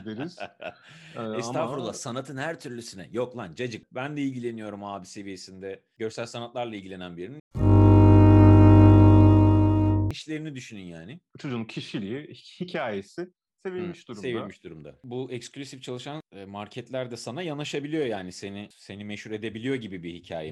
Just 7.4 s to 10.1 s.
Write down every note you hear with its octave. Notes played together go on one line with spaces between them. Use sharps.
G1 D#4